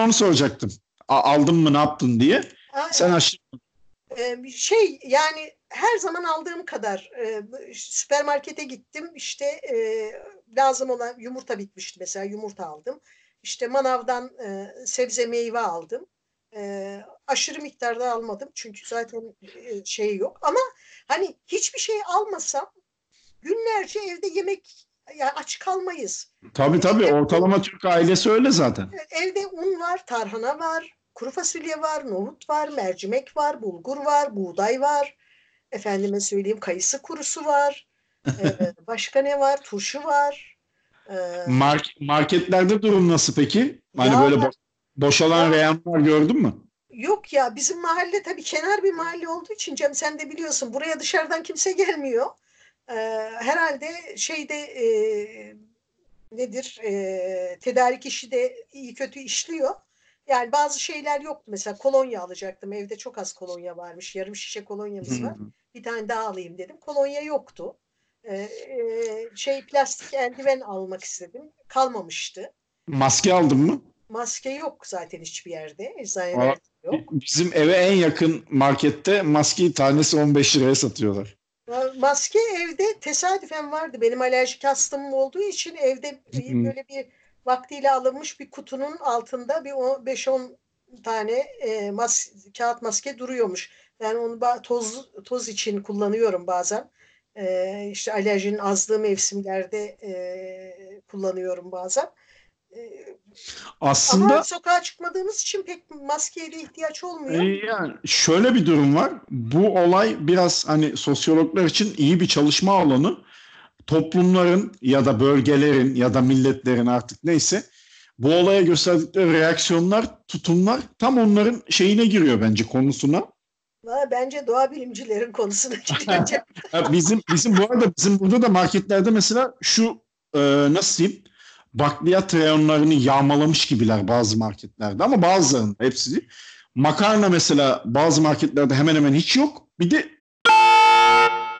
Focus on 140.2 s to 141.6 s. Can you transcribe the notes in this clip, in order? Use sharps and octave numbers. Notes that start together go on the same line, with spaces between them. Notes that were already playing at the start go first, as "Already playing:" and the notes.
A#4 A5